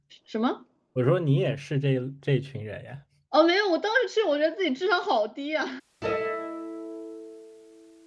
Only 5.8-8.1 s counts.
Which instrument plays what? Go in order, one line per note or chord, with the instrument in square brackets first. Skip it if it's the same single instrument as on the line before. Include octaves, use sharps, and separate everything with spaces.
[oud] E4 A4 D#5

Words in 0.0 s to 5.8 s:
什么？我说你也是这这群人呀。哦，没有，我当时去，我觉得自己智商好低啊，